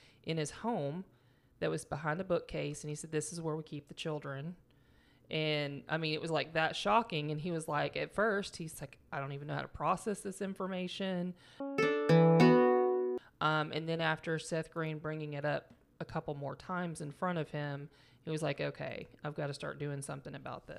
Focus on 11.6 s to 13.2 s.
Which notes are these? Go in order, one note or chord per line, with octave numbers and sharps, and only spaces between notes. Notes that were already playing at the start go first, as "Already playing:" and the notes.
Already playing: C#4
D4 A4
E3
B3 F#4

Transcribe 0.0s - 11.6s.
in his home that was behind a bookcase. And he said, This is where we keep the children. And I mean, it was like that shocking. And he was like, at first, he's like, I don't even know how to process this information.